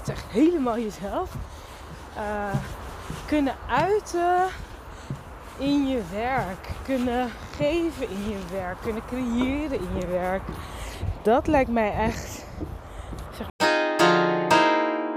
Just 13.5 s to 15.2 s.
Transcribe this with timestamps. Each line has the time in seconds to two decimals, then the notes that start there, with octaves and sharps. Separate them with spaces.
13.60 C4 D#4 F4 G#4 D#5
13.99 D3 F3 D#4 F4 F#4 G#4
14.50 A#3 D#4 E4 G#4 A#4 C5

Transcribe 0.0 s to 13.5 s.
is echt helemaal jezelf. Uh, kunnen uiten in je werk. Kunnen geven in je werk. Kunnen creëren in je werk. Dat lijkt mij echt, zeg